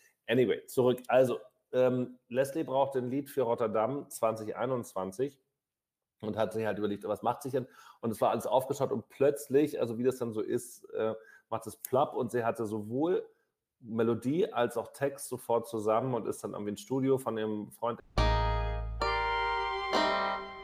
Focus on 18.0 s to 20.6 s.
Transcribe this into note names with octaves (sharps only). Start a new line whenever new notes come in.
A1 A#3 D#4 G#4
G4 A#4 D5 C6
G3 A3 C4 D#4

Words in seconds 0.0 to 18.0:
Anyway, zurück. Also, ähm, Leslie braucht ein Lied für Rotterdam 2021 und hat sich halt überlegt, was macht sich denn? Und es war alles aufgeschaut und plötzlich, also wie das dann so ist, äh, macht es plapp und sie hatte sowohl Melodie als auch Text sofort zusammen und ist dann irgendwie ins Studio von dem Freund,